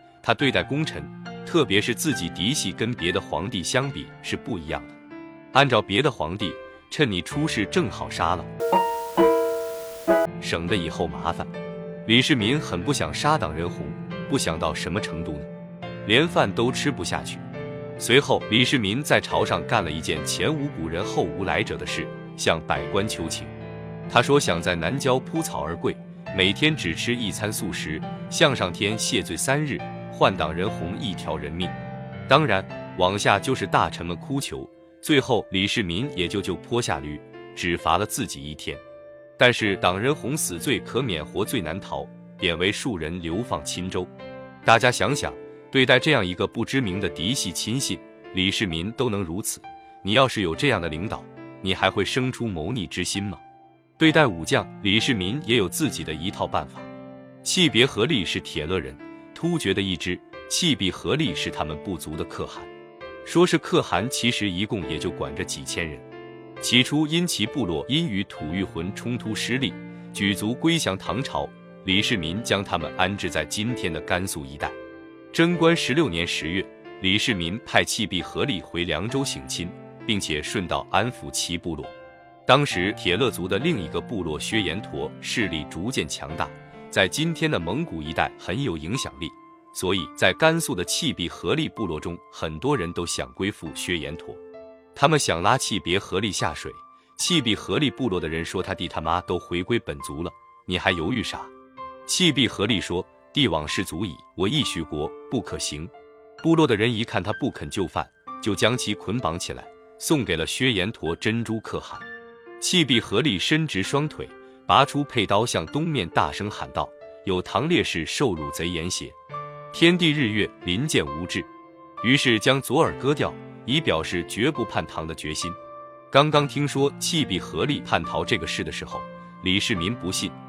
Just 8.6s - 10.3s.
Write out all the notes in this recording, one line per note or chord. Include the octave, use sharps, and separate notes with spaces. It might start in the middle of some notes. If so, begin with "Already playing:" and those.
Already playing: E4 A#4
A#5
E4 A#4 B5
E4 G#4 B4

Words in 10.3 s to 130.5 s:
省得以后麻烦。李世民很不想杀党人红，不想到什么程度呢？连饭都吃不下去。随后，李世民在朝上干了一件前无古人后无来者的事，向百官求情。他说想在南郊铺草而跪，每天只吃一餐素食，向上天谢罪三日，换党人红一条人命。当然。往下就是大臣们哭求，最后李世民也就就坡下驴，只罚了自己一天。但是党人红死罪可免，活罪难逃，贬为庶人，流放钦州。大家想想，对待这样一个不知名的嫡系亲信，李世民都能如此，你要是有这样的领导，你还会生出谋逆之心吗？对待武将，李世民也有自己的一套办法。弃别合力是铁勒人，突厥的一支；弃必合力是他们部族的可汗。说是可汗，其实一共也就管着几千人。起初，因其部落因与吐谷浑冲突失利，举族归降唐朝，李世民将他们安置在今天的甘肃一带。贞观十六年十月，李世民派弃必合力回凉州省亲，并且顺道安抚其部落。当时，铁勒族的另一个部落薛延陀势力逐渐强大，在今天的蒙古一带很有影响力。所以在甘肃的契必合力部落中，很多人都想归附薛延陀，他们想拉契别合力下水。契必合力部落的人说：“他弟他妈都回归本族了，你还犹豫啥？”契必合力说：“帝往事足矣，我亦许国，不可行。”部落的人一看他不肯就范，就将其捆绑起来，送给了薛延陀珍珠可汗。契必合力伸直双腿，拔出佩刀，向东面大声喊道：“有唐烈士受辱贼言邪？”天地日月临见无志，于是将左耳割掉，以表示绝不叛唐的决心。刚刚听说弃必合力叛逃这个事的时候，李世民不信，